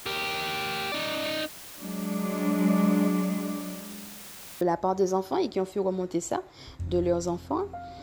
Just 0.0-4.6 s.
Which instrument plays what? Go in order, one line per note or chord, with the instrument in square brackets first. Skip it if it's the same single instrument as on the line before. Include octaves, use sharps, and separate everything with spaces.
[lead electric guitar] G4 A#4
D#4 D5
[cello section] F#3 G#3 D4